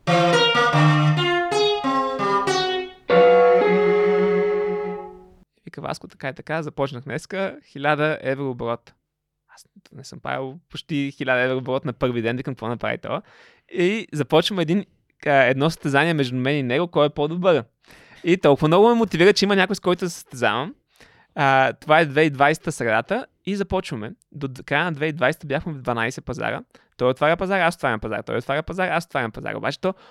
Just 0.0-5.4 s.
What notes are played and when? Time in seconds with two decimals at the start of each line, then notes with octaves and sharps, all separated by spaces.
0.07 E3
0.33 A#4
0.55 A#3
0.73 D3
1.17 F4
1.51 G#4
1.84 C4
2.19 G3
2.47 F#4
3.10 F#3 B4 C#5 F5
3.61 G#4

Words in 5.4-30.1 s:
Вика, Васко, така и така, започнах днеска, 1000 евро оборот. Аз не съм правил почти 1000 евро оборот на първи ден, викам какво направи това. И започваме един, едно състезание между мен и него, кой е по-добър. И толкова много ме мотивира, че има някой с който се състезавам. А, това е 2020 средата и започваме. До края на 2020 бяхме в 12 пазара. Той отваря пазар, аз отварям пазар. Той отваря пазар, аз отварям пазар. Обаче то